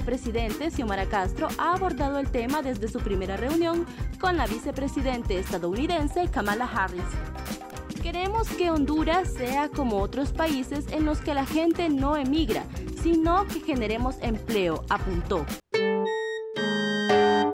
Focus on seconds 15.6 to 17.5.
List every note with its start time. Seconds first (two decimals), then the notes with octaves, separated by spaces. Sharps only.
15.74 G3 A4
16.05 A#6
16.56 D#2 G#3 G6 A#6
17.09 G2 D4 G#4 F#5